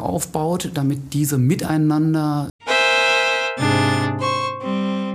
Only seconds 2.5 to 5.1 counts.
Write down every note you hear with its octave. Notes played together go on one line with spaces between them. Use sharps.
A#4 C5 E5 G#5
G#2 C3 D4 G#4 A6
C5 C#6
G3 C4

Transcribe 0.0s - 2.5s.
aufbaut, damit diese miteinander